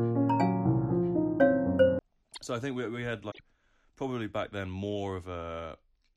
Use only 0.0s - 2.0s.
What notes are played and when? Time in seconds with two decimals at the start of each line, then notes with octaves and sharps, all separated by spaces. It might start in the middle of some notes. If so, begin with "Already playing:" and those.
Already playing: A#2
0.15 C#4
0.29 A#5
0.40 F#3 F5 G#5
0.65 C2
0.90 F3
1.15 D#4
1.40 C4 C#5 F5
1.65 F#2
1.79 C5